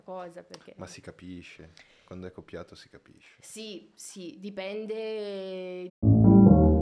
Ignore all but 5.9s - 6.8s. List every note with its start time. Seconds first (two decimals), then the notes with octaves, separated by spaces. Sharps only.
6.02 A1
6.24 A2 G3
6.46 D#2